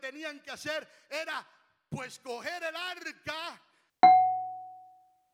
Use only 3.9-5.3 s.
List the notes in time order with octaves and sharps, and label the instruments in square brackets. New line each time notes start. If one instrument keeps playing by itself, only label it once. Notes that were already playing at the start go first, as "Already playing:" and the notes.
[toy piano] F#5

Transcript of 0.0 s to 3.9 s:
tenían que hacer era pues coger el arca